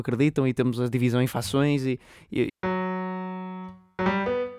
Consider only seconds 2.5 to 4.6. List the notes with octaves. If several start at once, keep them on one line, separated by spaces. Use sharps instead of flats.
F#3
F#3
G3
B3